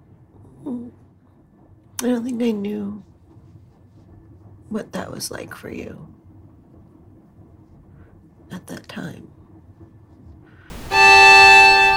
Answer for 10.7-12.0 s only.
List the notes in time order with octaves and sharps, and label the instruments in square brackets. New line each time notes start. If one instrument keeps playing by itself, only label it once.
[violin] G4 A5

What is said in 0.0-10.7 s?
Hmm. I don't think I knew what that was like for you at that time.